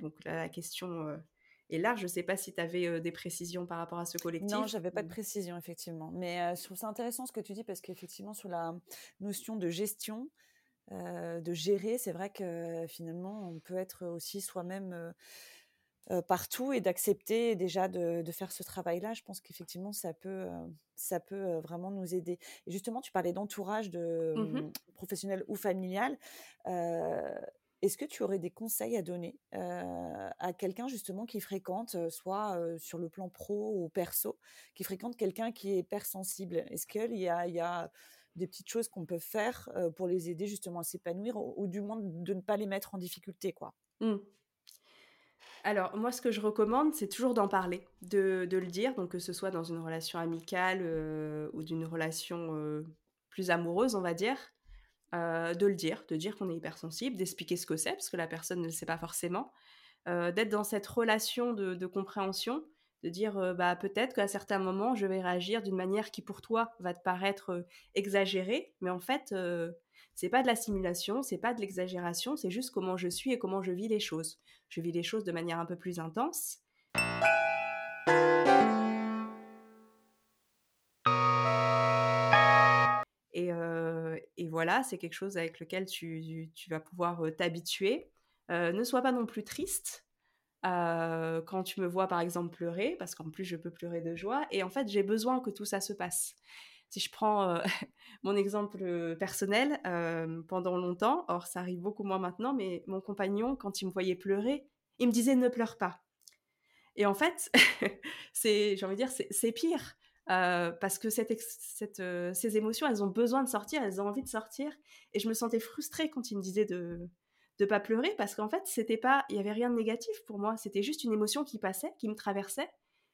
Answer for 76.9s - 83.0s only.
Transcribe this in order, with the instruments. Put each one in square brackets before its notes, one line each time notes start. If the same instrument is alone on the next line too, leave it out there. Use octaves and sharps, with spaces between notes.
[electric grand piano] A#1 E7
E5 G5 G#5 F#6 D7 D#7
D#3 F4 B4 A5 G#6 B6
C#4 F4 G4 C5 F#5 G5
A3
[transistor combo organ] B2 A#4 C#5 [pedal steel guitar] D#6
[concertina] E5
[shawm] D#5 [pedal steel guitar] G#5 C#6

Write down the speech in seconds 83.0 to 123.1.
et, et voilà, c'est quelque chose avec lequel tu, tu vas pouvoir t'habituer. ne sois pas non plus triste. quand tu me vois par exemple pleurer, parce qu'en plus je peux pleurer de joie, et en fait j'ai besoin que tout ça se passe si je prends euh, mon exemple personnel, euh, pendant longtemps, or ça arrive beaucoup moins maintenant, mais mon compagnon, quand il me voyait pleurer, il me disait ne pleure pas. Et en fait, c'est, j'ai envie de dire, c'est pire. Euh, parce que ces émotions, elles ont besoin de sortir, elles ont envie de sortir, et je me sentais frustrée quand il me disait de de pas pleurer, parce qu'en fait, c'était pas, il y avait rien de négatif pour moi, c'était juste une émotion qui passait, qui me traversait,